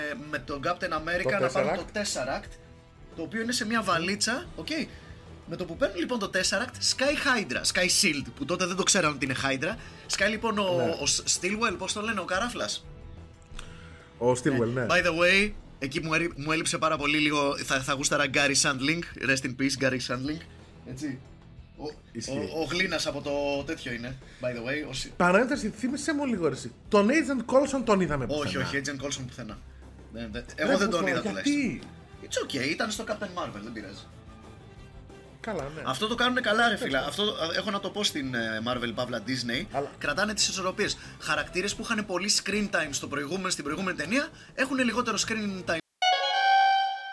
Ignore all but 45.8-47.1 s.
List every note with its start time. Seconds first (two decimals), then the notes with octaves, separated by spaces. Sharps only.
46.02 F#5
46.13 C#5
46.23 G#5
46.34 G5